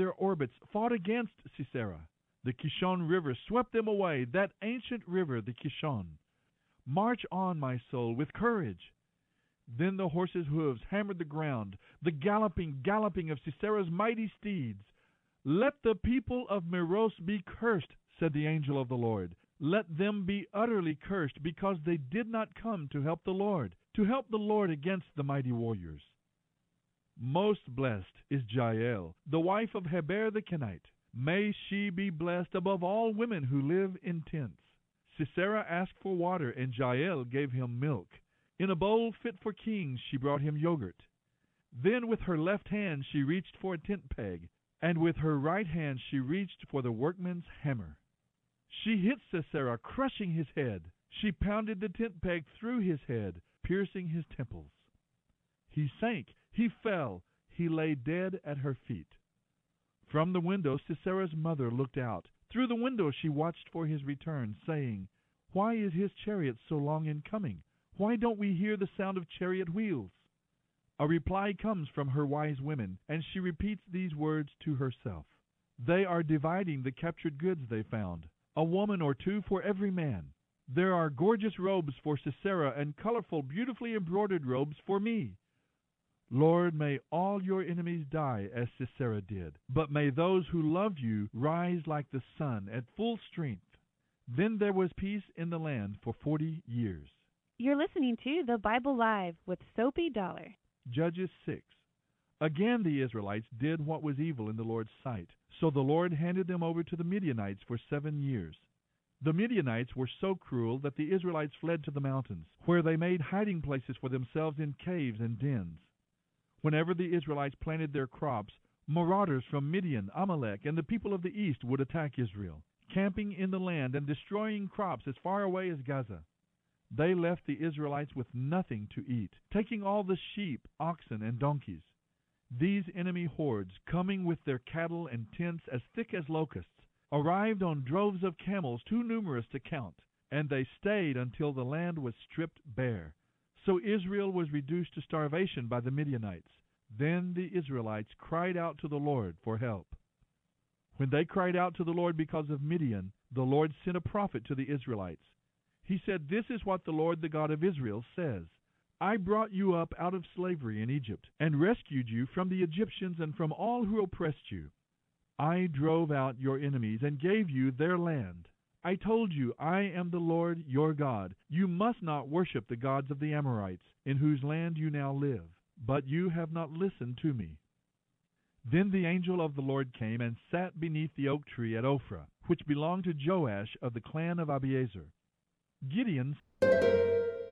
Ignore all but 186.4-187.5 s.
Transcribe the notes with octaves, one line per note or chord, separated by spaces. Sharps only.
C5
E5
A#4